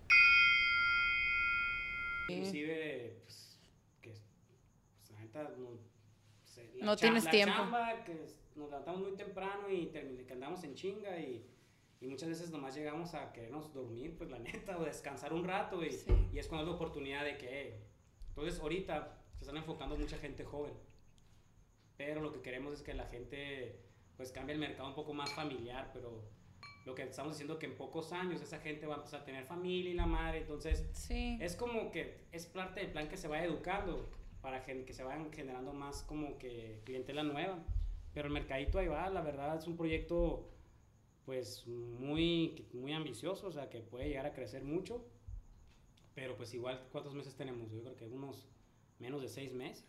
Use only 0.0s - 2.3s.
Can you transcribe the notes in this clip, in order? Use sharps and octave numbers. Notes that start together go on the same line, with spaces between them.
F6 C7 C#7 D#7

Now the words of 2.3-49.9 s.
inclusive, pues, que, pues la neta, no, la No tienes la tiempo. chamba, que nos levantamos muy temprano y que andamos en chinga y, y muchas veces nomás llegamos a querernos dormir, pues la neta, o descansar un rato y, Sí. y es cuando es la oportunidad de que, eh, entonces ahorita se están enfocando mucha gente joven, pero lo que queremos es que la gente pues cambie el mercado un poco más familiar, pero lo que estamos diciendo que en pocos años esa gente va a empezar a tener familia y la madre, entonces Sí. es como que es parte del plan que se vaya educando para que se vayan generando más como que clientela nueva. Pero el mercadito ahí va, la verdad es un proyecto pues muy, muy ambicioso, o sea que puede llegar a crecer mucho. Pero pues igual, ¿cuántos meses tenemos? Yo creo que unos menos de seis meses.